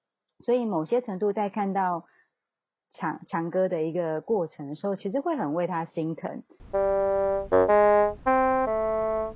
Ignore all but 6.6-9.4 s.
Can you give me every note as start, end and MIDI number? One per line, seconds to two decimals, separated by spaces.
6.74 7.40 55
7.52 7.63 42
7.69 8.07 56
8.26 8.62 60
8.67 9.27 57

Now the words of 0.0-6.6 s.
所以某些程度在看到强强哥的一个过程的时候，其实会很为他心疼，